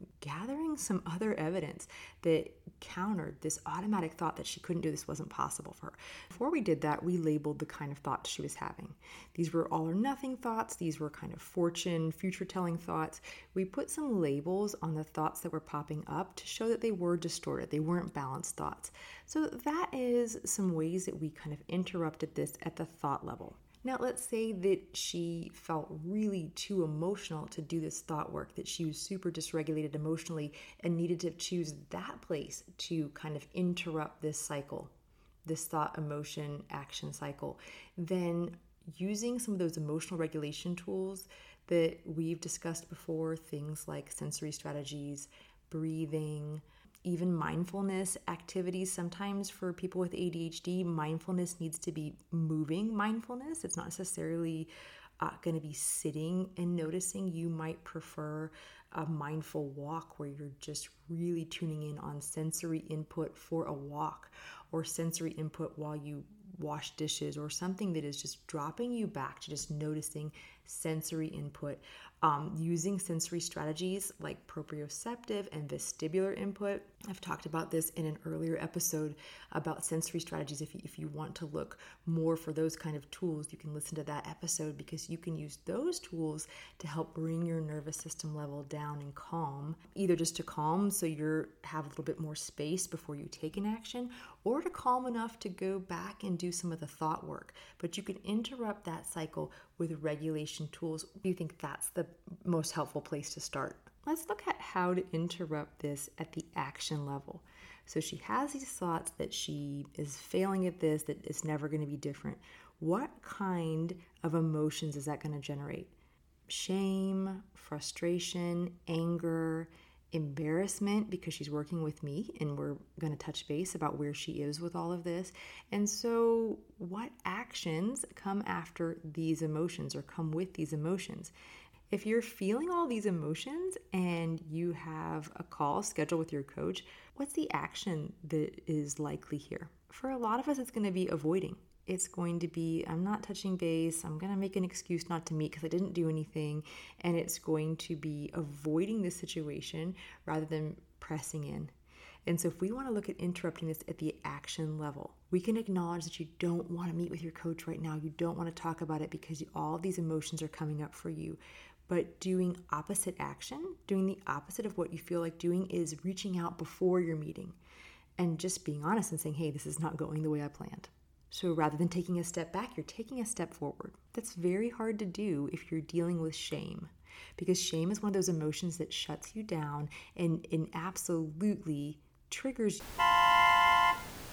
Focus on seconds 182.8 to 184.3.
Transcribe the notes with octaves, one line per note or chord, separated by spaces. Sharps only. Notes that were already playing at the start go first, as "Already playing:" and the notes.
F5 A5 B5 C6